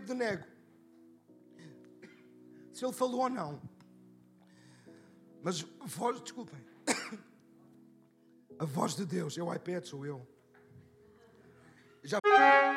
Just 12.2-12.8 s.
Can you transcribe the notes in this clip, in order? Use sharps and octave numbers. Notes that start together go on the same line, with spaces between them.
G#4
G5
C#4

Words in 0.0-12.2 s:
e Abdenego. Se ele falou ou não. Mas voz, desculpem. A voz de Deus, é o iPad, sou eu. Já